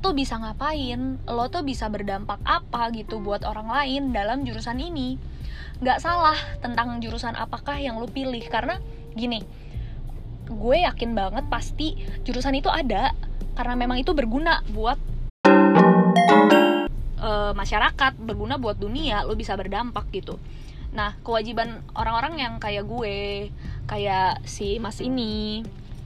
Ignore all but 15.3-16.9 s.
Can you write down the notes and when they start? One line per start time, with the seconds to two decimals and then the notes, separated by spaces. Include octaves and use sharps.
15.45 G3 D4 E4 G4 C#5
15.75 F3 F#3 A#3 G4
16.16 F5 C7
16.28 G#3 A3 D#4 G#4 G#5
16.50 D4 F4 D5 F7 G7